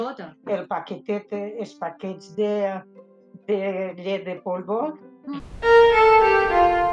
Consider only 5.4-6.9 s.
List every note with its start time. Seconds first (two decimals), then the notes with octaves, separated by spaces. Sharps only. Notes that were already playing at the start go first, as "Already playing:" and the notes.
5.63 A#4
5.93 A4
6.22 G4
6.51 F4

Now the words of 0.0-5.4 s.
tot. El paquetet, els paquets de, de llet de polvo, Mm.